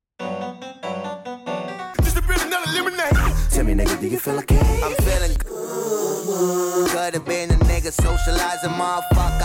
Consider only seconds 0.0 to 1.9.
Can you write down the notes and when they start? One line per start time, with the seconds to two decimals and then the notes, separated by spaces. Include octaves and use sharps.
0.20 G2 F#3 B3
0.41 B3
0.62 C4
0.83 G2 F#3 E4
1.04 D4
1.26 B3
1.47 E2 C3 F#3 D4
1.68 G4
1.79 F#4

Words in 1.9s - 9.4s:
Just a another lemonade. Tell me, nigga, do you feel okay? I'm feeling good. Could've been a nigga socializing, motherfucker.